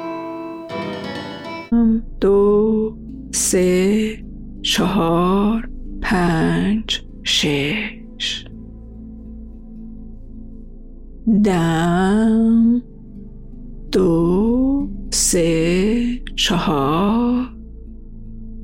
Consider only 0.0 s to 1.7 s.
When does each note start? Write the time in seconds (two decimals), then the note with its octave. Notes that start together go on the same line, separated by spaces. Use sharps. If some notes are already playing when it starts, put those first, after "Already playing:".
Already playing: C3 F3 A3 E4
0.69 F2 C#3 E3 G3 B3 E4
0.82 D#4
0.93 D4
1.04 C#4
1.15 D4
1.44 E4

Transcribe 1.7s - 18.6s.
دو سه چهار پنج شش. دم دو سه چهار.